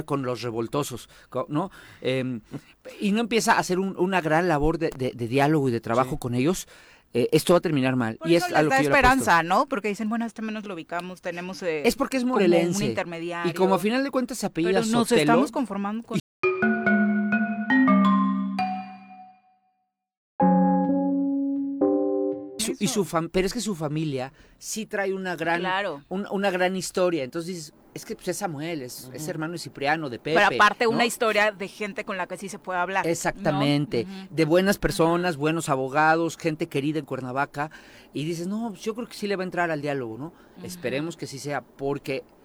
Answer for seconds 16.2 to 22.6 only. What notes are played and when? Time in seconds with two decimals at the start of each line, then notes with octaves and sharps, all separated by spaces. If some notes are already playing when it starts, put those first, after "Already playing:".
16.43 F#4
16.62 A3
16.86 G#3
17.32 A3
17.70 C4
17.88 G3
18.05 C6
18.59 F#5
20.40 F#3 C#4 C5 G#5
20.89 C#4
21.81 D4 G4 C5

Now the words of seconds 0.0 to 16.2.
con los revoltosos, ¿no? Eh, y no empieza a hacer un- una gran labor de, de- de diálogo y de trabajo Sí. con ellos, eh, esto va a terminar mal. Por y eso es a les lo da que yo esperanza, ¿no? Porque dicen, bueno, este menos lo ubicamos, tenemos... eh, Es porque es morelense. un intermediario. Y como a final de cuentas se apellida Pero nos Sotelo, estamos conformando con y